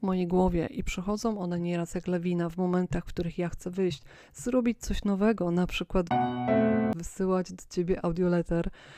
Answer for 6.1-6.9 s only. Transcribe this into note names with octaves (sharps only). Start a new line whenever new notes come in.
B2 F#5
A3 C4 E5